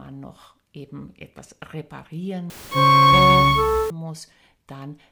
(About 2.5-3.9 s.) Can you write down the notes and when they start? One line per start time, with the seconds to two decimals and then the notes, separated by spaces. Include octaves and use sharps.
2.74 C#3 C5 C#6
3.12 C2 F#3
3.56 A4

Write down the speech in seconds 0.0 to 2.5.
man noch eben etwas reparieren